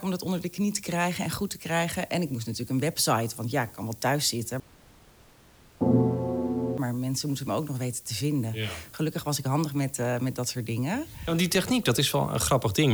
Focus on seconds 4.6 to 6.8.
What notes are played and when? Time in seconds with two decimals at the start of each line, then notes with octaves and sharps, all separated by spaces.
5.81 F2 B2 A3